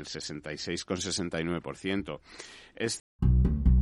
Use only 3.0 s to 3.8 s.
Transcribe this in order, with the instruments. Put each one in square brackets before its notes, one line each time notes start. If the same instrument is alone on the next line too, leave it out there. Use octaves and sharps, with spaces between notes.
[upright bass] B1
D2
B1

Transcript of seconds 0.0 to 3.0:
el 66,69%. Es